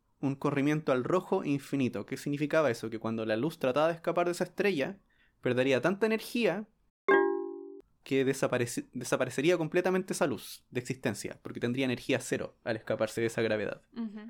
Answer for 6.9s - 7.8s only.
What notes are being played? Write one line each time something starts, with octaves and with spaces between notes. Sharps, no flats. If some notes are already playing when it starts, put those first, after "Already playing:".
D4 F4 G4